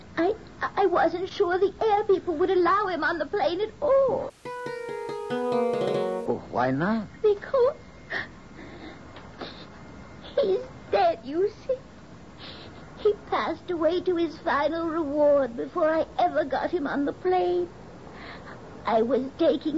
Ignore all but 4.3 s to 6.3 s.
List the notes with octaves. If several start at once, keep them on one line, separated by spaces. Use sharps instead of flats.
B4
A#4
G#4
G#4
B3
A#3
G#3
F#3
G#3
F#3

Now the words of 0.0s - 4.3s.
I I wasn't sure the air people would allow him on the plane at all.